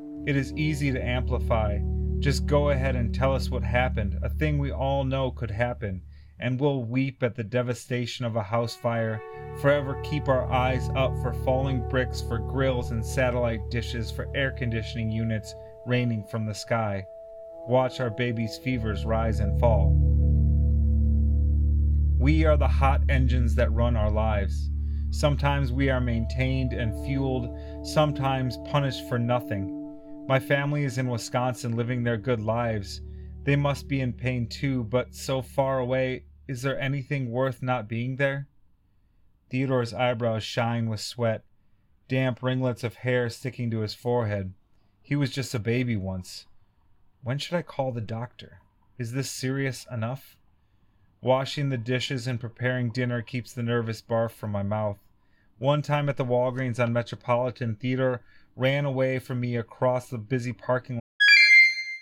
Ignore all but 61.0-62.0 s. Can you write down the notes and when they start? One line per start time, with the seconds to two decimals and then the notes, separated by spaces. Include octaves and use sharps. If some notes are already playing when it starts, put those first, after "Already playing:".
61.20 G#6
61.28 D7
61.37 C7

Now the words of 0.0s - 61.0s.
It is easy to amplify. Just go ahead and tell us what happened, a thing we all know could happen, and we'll weep at the devastation of a house fire, forever keep our eyes up for falling bricks, for grills and satellite dishes, for air conditioning units raining from the sky watch our baby's fevers rise and fall. We are the hot engines that run our lives. Sometimes we are maintained and fueled, sometimes punished for nothing. My family is in Wisconsin living their good lives. They must be in pain too, but so far away, is there anything worth not being there? Theodore's eyebrows shine with sweat, damp ringlets of hair sticking to his forehead. He was just a baby once. When should I call the doctor? Is this serious enough? Washing the dishes and preparing dinner keeps the nervous barf from my mouth. One time at the Walgreens on Metropolitan, Theodore ran away from me across the busy parking